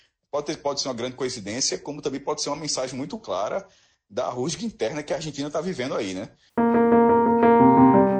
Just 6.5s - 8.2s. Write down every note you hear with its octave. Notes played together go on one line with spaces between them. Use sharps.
A#3
A#3
A#3
A#3
A#3
A#3
C3
C3
G3